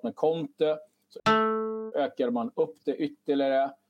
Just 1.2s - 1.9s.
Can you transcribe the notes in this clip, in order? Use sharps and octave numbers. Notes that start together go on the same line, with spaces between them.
A3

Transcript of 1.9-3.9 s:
ökade man upp det ytterligare.